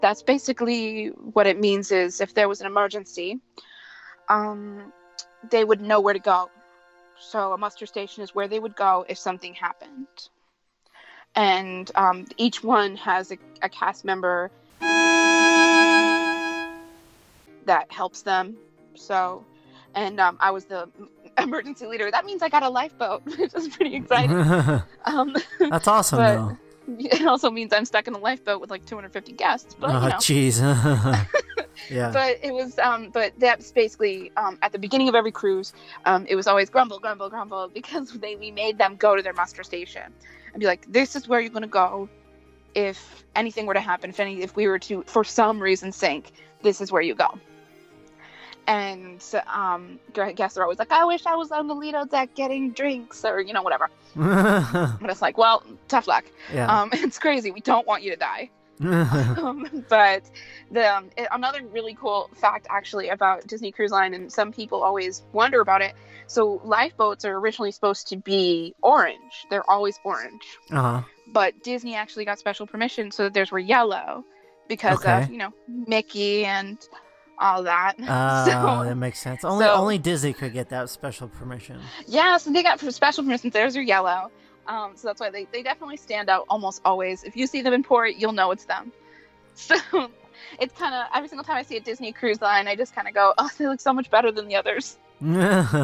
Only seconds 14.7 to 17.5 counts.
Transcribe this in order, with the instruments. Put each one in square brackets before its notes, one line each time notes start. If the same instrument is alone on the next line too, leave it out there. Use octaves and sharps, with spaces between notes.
[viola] E4 G#5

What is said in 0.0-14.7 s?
That's basically what it means. Is if there was an emergency, um, they would know where to go. So a muster station is where they would go if something happened. And um, each one has a, a cast member